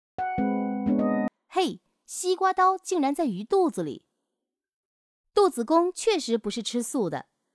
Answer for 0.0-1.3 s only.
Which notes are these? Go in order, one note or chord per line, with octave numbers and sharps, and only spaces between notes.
F#5
G#3 C4 B4
G#3 B3 D4 C#5
D#5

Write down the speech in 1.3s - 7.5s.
嘿，西瓜刀竟然在鱼肚子里。杜子公确实不是吃素的。